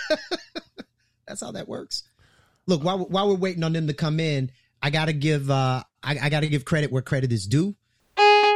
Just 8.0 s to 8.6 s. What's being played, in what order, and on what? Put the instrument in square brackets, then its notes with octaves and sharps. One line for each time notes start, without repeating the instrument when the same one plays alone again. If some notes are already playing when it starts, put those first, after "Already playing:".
[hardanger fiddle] G#4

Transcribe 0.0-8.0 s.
that's how that works. Look, while while we're waiting on them to come in, I gotta give uh I, I gotta give credit where credit is due.